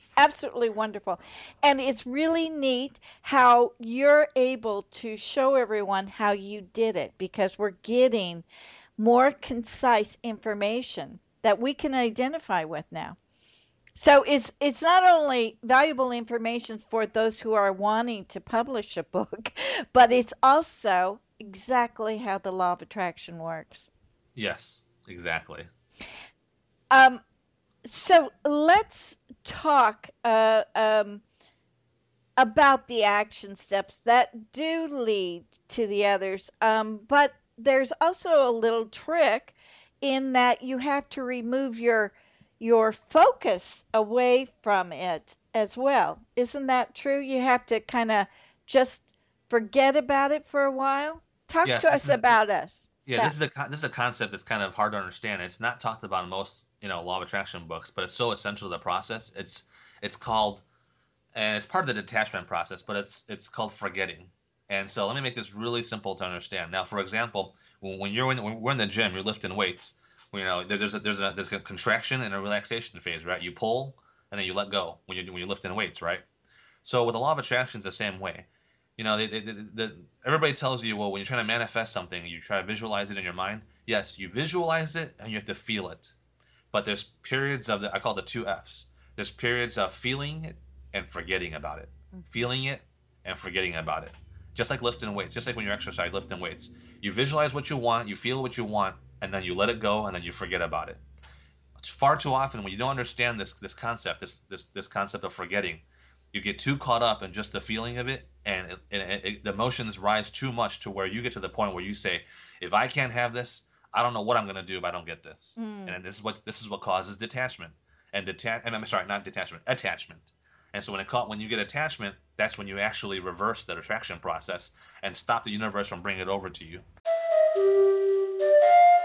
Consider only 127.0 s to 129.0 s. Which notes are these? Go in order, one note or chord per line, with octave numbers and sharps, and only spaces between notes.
E5
D#5
G4
D5
F5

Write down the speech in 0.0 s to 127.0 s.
Absolutely wonderful. And it's really neat how you're able to show everyone how you did it because we're getting more concise information that we can identify with now. So it's it's not only valuable information for those who are wanting to publish a book, but it's also exactly how the law of attraction works. Yes, exactly. Um, so let's talk uh, um, about the action steps that do lead to the others. Um, but there's also a little trick in that you have to remove your your focus away from it as well. Isn't that true? You have to kind of just forget about it for a while. Talk Yes, to us is- about us. Yeah, that. this is a this is a concept that's kind of hard to understand. It's not talked about in most you know law of attraction books, but it's so essential to the process. It's it's called and it's part of the detachment process, but it's it's called forgetting. And so let me make this really simple to understand. Now, for example, when, when you're in when we're in the gym, you're lifting weights. You know, there's a there's a there's a contraction and a relaxation phase, right? You pull and then you let go when you when you're lifting weights, right? So with the law of attraction, it's the same way. You know, they, they, they, the, everybody tells you, well, when you're trying to manifest something, you try to visualize it in your mind. Yes, you visualize it and you have to feel it. But there's periods of the, I call the two F's. There's periods of feeling it and forgetting about it. Mm-hmm. Feeling it and forgetting about it. Just like lifting weights, just like when you're exercising, lifting weights. You visualize what you want, you feel what you want, and then you let it go and then you forget about it. It's far too often when you don't understand this this concept, this this this concept of forgetting, you get too caught up in just the feeling of it, and, it, and it, it, the emotions rise too much to where you get to the point where you say, "If I can't have this, I don't know what I'm going to do if I don't get this." Hmm. And this is what this is what causes detachment and detach. And I'm sorry, not detachment, attachment. And so when it caught when you get attachment, that's when you actually reverse the attraction process and stop the universe from bringing it over to you.